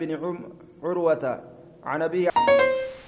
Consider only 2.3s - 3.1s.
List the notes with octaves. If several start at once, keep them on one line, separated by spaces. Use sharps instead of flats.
A#5
C#5
C5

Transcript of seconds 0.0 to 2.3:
بن عروة عن أبيه